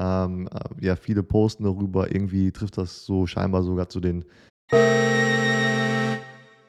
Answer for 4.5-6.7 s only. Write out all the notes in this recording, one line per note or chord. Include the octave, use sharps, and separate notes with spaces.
C3 A3 C4 A#4 E5 A#6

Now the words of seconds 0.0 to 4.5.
Ähm, äh, ja, viele posten darüber. Irgendwie trifft das so scheinbar sogar zu den